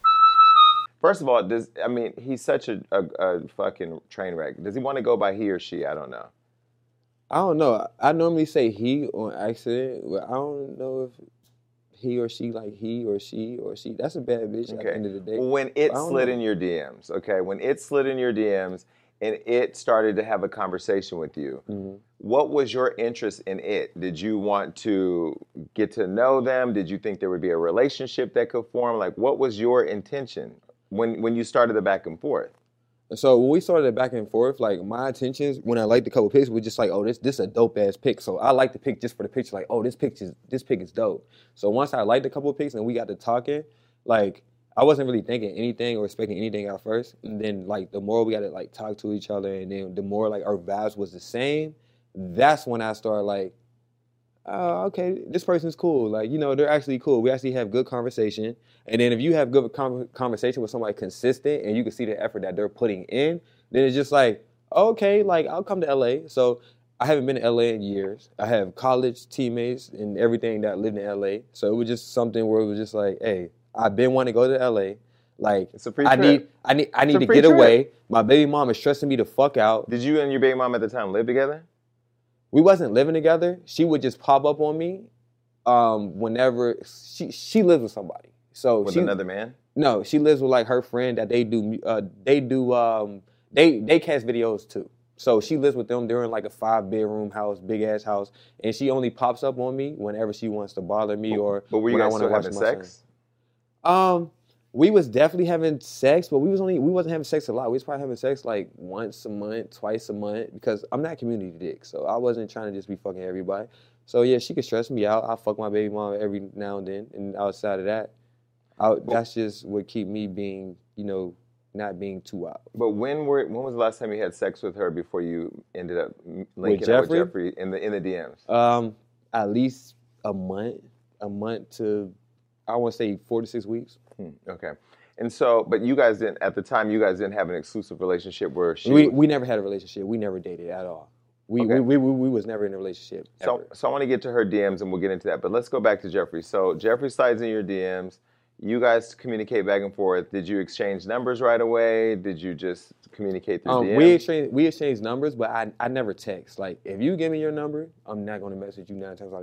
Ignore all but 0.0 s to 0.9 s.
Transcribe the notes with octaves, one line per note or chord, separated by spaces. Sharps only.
E6
E6
E6
D#6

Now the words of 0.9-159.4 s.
First of all, does I mean he's such a, a, a fucking train wreck. Does he want to go by he or she? I don't know. i don't know i normally say he on accident but i don't know if he or she like he or she or she that's a bad bitch at the Okay. end of the day When it slid know. in your DMs, okay, when it slid in your DMs and it started to have a conversation with you, Mhm. what was your interest in it? Did you want to get to know them? Did you think there would be a relationship that could form? Like, what was your intention when when you started the back and forth? So when we started the back and forth, like my intentions when I liked a couple pics was just like, oh, this this a dope ass pic. So I like the pic just for the picture, like, oh, this picture this pic is dope. So once I liked a couple of pics and we got to talking, like I wasn't really thinking anything or expecting anything at first. And then like the more we got to like talk to each other, and then the more like our vibes was the same, that's when I started like, oh, okay, this person's cool. Like you know, they're actually cool. We actually have good conversation. And then if you have good con- conversation with somebody consistent and you can see the effort that they're putting in, then it's just like, okay, like I'll come to LA. So I haven't been to LA in years. I have college teammates and everything that lived in LA. So it was just something where it was just like, hey, I've been wanting to go to LA. Like It's a free I trip. need I need I need to get trip. away. My baby mom is stressing me the fuck out. Did you and your baby mom at the time live together? we wasn't living together. She would just pop up on me um, whenever she she lives with somebody. So With she, another man? no, she lives with like her friend that they do uh, they do um, they they cast videos too. So she lives with them. They're in like a five bedroom house, big ass house, and she only pops up on me whenever she wants to bother me or But were you when I guys still having my son. Um, we was definitely having sex, but we was only we wasn't having sex a lot. We was probably having sex like once a month, twice a month, because I'm not community dick, so I wasn't trying to just be fucking everybody. So yeah, she could stress me out. I fuck my baby mom every now and then, and outside of that, I, that's just what keep me being, you know, not being too out. But when were when was the last time you had sex with her before you ended up linking up with Jeffree? Jeffree in the in the DMs? Um, at least a month, a month to, I want to say four to six weeks. Hmm, okay. And so, but you guys didn't at the time. You guys didn't have an exclusive relationship where she. We we never had a relationship. We never dated at all. We Okay. we, we, we, we was never in a relationship. so, ever. so I want to get to her DMs and we'll get into that. But let's go back to Jeffree. So Jeffree slides in your DMs. You guys communicate back and forth. Did you exchange numbers right away? Did you just communicate through Um, DMs? we exchange we exchange numbers, but I I never text. Like if you give me your number, I'm not gonna message you nine times out